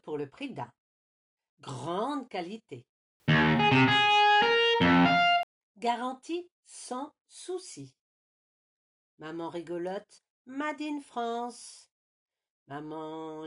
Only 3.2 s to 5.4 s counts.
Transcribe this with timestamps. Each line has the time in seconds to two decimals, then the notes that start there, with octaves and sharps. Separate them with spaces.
3.28 D#2
3.59 G#4
3.71 C3
3.88 G#4
4.42 A#4
4.81 F2
5.05 F5